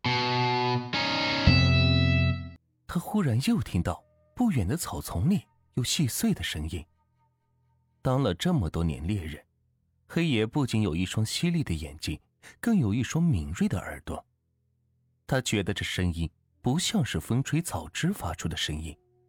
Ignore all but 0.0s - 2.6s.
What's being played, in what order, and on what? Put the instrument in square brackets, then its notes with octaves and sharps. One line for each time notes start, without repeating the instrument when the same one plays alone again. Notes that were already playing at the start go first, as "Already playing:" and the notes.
[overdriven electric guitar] B2
C#4 D#4
[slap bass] F2 C3 B3 [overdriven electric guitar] E5